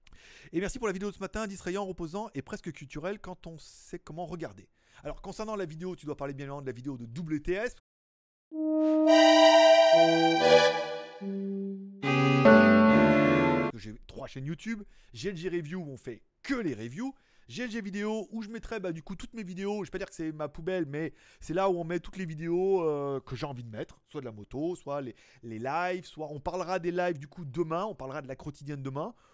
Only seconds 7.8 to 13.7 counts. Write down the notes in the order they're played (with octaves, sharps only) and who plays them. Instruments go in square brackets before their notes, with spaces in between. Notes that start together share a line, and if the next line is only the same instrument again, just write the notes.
[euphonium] D#4
[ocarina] E5 [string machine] G5 A#5 B5
[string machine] G5
[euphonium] E3
[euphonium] D#2 [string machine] B4 D5 G#5
[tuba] G3
[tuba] C#3 [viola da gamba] B3 G4 G#4
[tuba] G2 [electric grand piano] A3 [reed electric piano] C#5 F#6
[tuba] D#2 [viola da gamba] D3 D4 F4
[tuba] E2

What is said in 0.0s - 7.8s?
Et merci pour la vidéo de ce matin, distrayant, reposant et presque culturel quand on sait comment regarder. Alors concernant la vidéo, tu dois parler bien évidemment de la vidéo de WTS, parce